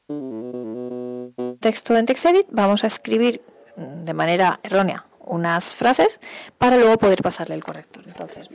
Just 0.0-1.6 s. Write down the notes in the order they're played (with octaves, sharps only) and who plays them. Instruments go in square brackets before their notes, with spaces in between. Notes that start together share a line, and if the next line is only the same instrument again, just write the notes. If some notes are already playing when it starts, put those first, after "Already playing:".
[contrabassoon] D3
C3
A2
B2
B2
A2
B2
B2
B2